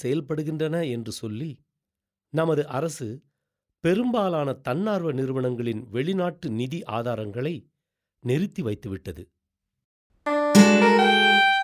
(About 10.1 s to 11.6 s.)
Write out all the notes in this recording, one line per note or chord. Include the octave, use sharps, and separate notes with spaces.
D4
G#3 F#4 A4
A#4
G5